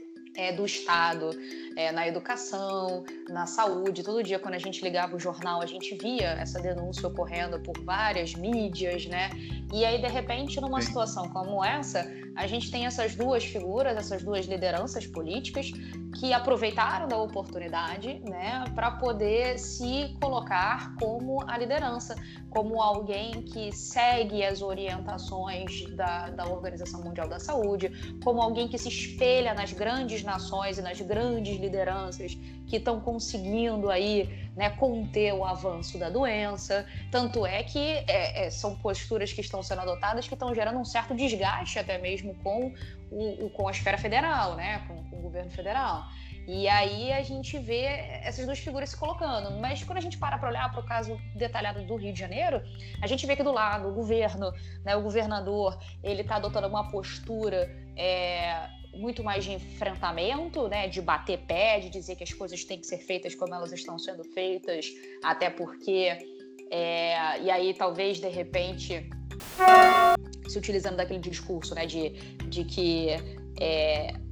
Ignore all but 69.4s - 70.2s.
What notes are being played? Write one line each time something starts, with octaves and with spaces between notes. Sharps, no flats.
F#4
F5
D5
F5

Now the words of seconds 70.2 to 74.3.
se utilizando daquele discurso, né, de, de que é,